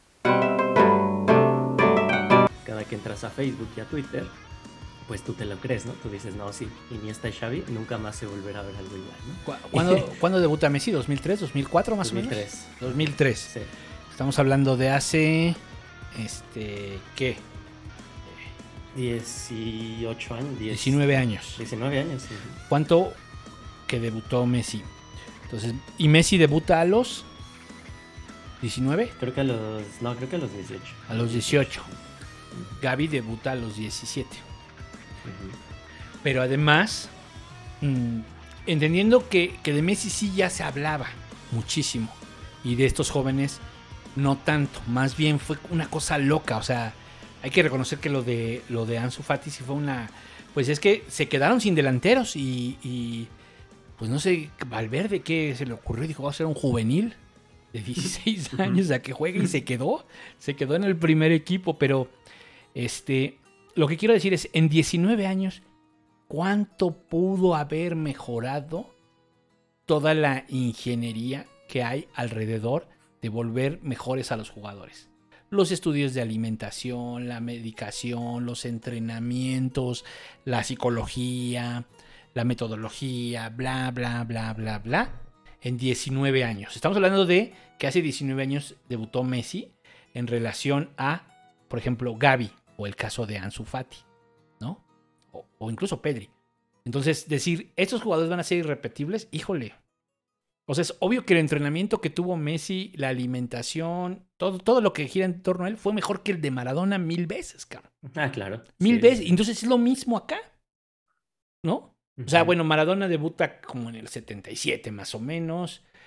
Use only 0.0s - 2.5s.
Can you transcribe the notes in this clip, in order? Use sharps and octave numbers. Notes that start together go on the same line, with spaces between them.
B2 G3 C4 F#5
E5
C5
G2 F#3 A3 B4
C3 F#3 A3 D4
G2 F#3 A3 D5
E5
F#5 G5
B2 G3 D4 D5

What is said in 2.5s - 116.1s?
cada que entras a Facebook y a Twitter, pues tú te lo crees, ¿no? Tú dices, no, sí, Iniesta y Xavi nunca más se volverá a ver algo igual, ¿no? ¿Cu- ¿Cuándo, ¿cuándo debuta Messi? ¿2003? ¿2004 más o 2003. menos? 2003. Sí. Estamos hablando de hace... Este... ¿Qué? 18 años, 10, 19 años. 19 años, sí. ¿Cuánto que debutó Messi? Entonces, ¿y Messi debuta a los 19? Creo que a los, no, creo que a los 18. A los 18. Gaby debuta a los 17. Pero además, mm, entendiendo que, que de Messi sí ya se hablaba muchísimo. Y de estos jóvenes no tanto. Más bien fue una cosa loca. O sea, hay que reconocer que lo de, lo de Ansu Fati sí fue una... Pues es que se quedaron sin delanteros y... y, pues no sé, Valverde, ¿qué se le ocurrió? Dijo, va a ser un juvenil de 16 años a que juegue y se quedó. Se quedó en el primer equipo, pero este, lo que quiero decir es, en 19 años, ¿cuánto pudo haber mejorado toda la ingeniería que hay alrededor de volver mejores a los jugadores? Los estudios de alimentación, la medicación, los entrenamientos, la psicología, la metodología, bla, bla, bla, bla, bla, en 19 años. Estamos hablando de que hace 19 años debutó Messi en relación a, por ejemplo, Gaby o el caso de Ansu Fati, ¿no? O, o incluso Pedri. Entonces, decir, estos jugadores van a ser irrepetibles, híjole. O sea, es obvio que el entrenamiento que tuvo Messi, la alimentación, todo, todo lo que gira en torno a él fue mejor que el de Maradona mil veces, cabrón. Ah, claro. Mil Sí. veces. Entonces es lo mismo acá, ¿no? O sea, bueno, Maradona debuta como en el 77 más o menos.